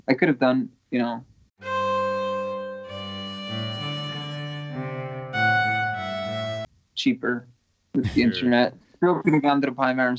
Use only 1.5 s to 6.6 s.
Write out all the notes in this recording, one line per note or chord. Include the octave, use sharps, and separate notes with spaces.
G2 C5
G2 D5
A2
D3
D3
C3
A2 F#5
A2
G2 E5
A2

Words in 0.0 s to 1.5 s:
I could have done you know